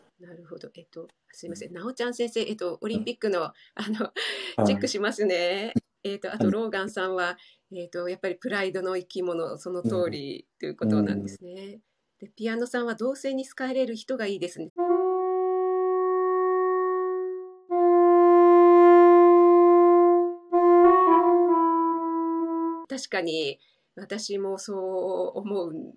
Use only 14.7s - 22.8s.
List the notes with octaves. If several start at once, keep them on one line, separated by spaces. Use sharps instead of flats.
F4
F#4
F4
F4
F#4
E4
F4
E4
E4
E4